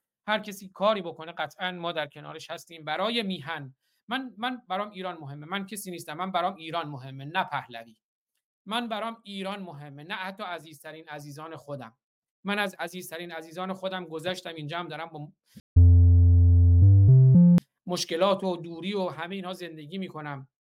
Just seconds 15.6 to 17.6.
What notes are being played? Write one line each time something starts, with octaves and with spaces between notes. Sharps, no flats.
F2
G2
C3
F3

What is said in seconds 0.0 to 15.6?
هر کسی کاری بکنه قطعا ما در کنارش هستیم. برای میهن من من برام ایران مهمه. من کسی نیستم. من برام ایران مهمه نه پهلوی. من برام ایران مهمه نه حتی عزیزترین عزیزان خودم. من از عزیزترین عزیزان خودم گذشتم اینجا هم دارم با